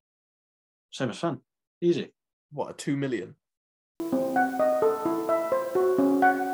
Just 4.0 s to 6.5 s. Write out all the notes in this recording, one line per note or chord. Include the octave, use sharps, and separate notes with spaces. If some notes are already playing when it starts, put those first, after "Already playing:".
Already playing: E4
C4
F#5
D#5
A4
E4
E5
C5
F#4
C#4
F#5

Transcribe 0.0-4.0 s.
same as Finn. Easy. What, a two million?